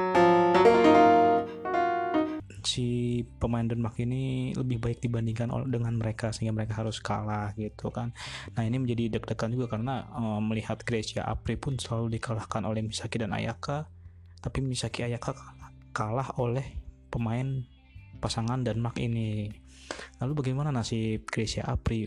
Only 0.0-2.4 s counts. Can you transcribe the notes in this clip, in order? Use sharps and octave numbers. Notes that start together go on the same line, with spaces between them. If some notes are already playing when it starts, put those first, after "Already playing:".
Already playing: F#3
F3
F#3
A#3
F4
D#4
F4
F#4
F4
D#4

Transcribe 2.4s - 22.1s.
si pemain Denmark ini lebih baik dibandingkan dengan mereka sehingga mereka harus kalah gitu kan. Nah ini menjadi deg-degan juga karena uh, melihat Gracia Apri pun selalu dikalahkan oleh Misaki dan Ayaka, tapi Misaki Ayaka kalah oleh pemain pasangan Denmark ini. Lalu bagaimana nasib Gracia Apri?